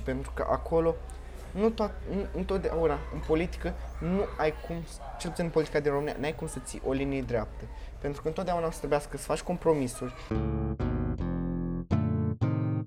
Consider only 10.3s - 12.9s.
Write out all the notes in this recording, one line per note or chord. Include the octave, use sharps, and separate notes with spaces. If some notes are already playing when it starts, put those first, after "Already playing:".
C#2 A2
G#1 D#2 B2
F1 F2
F#2 A#2 D3 A3
A2 C3 D#3